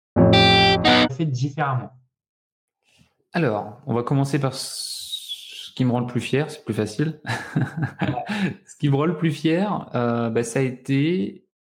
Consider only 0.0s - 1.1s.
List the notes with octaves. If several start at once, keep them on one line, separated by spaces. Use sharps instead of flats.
A1 F2 C#5
G4
B3 D#4 F#5 F#6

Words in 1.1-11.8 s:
fait différemment? Alors, on va commencer par ce qui me rend le plus fier, c'est plus facile. ce qui me rend le plus fier, bah, ça a été